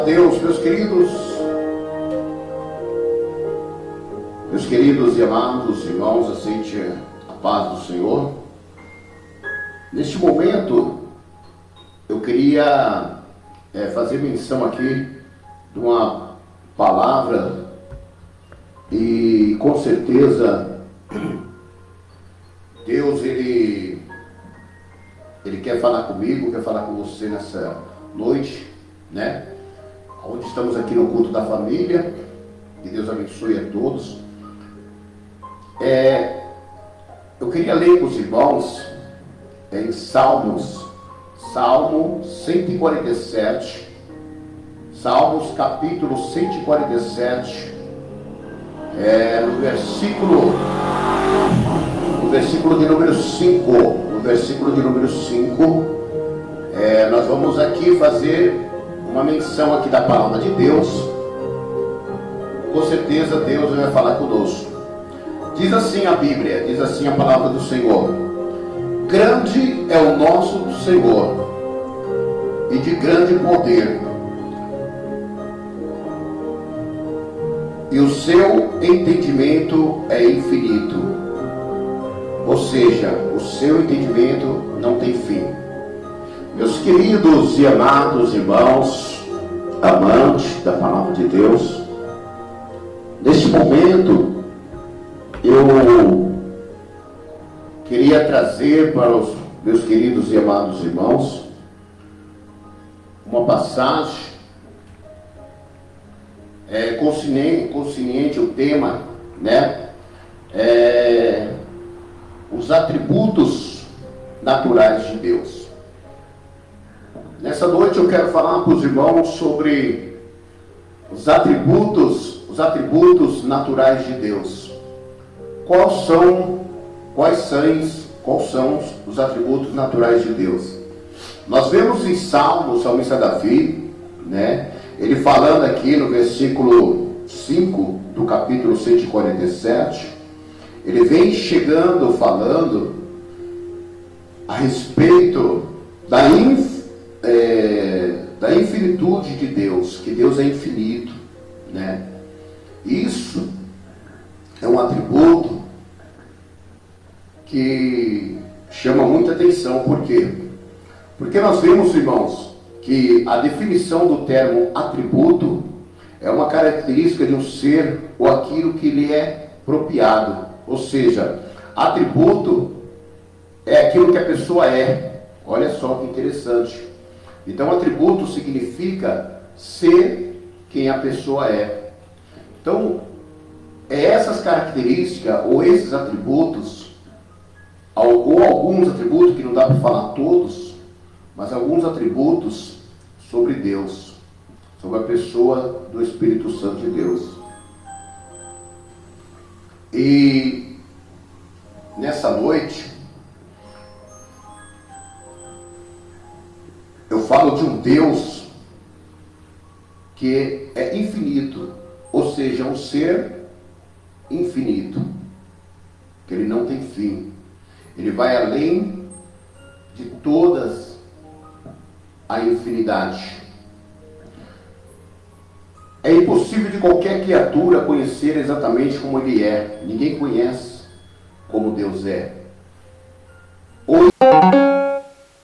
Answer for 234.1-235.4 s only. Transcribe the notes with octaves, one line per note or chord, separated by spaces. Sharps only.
C4
D#3
F#3
C#4